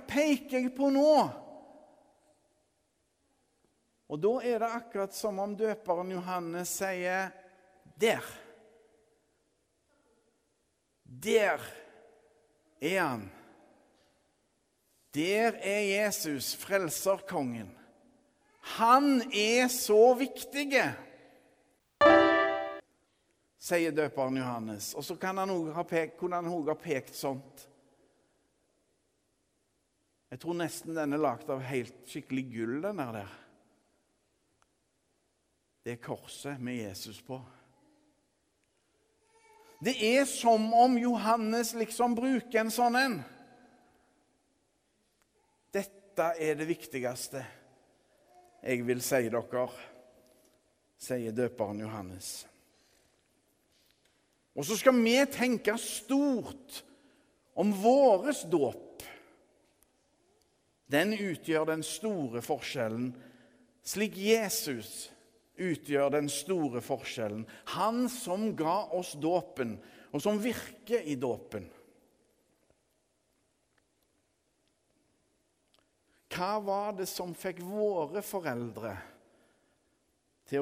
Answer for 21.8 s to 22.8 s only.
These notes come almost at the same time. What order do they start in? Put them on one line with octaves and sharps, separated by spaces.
D5 E4 G4